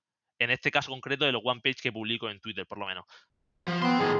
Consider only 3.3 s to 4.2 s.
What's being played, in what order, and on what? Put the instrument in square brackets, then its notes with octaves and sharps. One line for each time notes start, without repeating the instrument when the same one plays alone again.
[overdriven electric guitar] F3
[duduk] B3 [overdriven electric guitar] G5 C6
[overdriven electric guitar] A2 D#3 [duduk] G#4